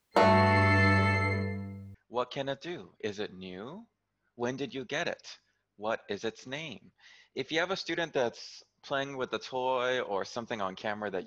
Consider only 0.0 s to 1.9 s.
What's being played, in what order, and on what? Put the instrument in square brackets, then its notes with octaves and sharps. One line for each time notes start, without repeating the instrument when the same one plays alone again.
[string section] G2 C7 [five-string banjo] A3 F#4 [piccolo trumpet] A4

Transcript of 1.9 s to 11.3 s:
What can it do? Is it new? When did you get it? What is its name? If you have a student that's playing with a toy or something on camera that